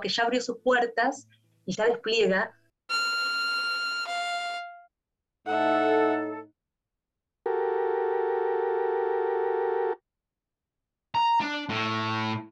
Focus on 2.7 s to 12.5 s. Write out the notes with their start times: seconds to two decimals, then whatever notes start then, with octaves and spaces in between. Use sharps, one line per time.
2.90 F6
4.07 F5
5.47 A2 A3 D#4 A4 E5 F#5
7.46 F#4 G4 A4 A#4
11.15 A#5
11.41 D4
11.69 A2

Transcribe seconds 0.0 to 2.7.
que ya abrió sus puertas y ya despliega